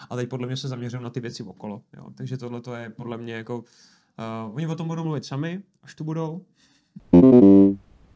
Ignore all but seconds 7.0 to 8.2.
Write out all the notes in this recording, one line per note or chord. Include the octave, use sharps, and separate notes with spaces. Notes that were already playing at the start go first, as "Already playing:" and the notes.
F2
C3
B2
G2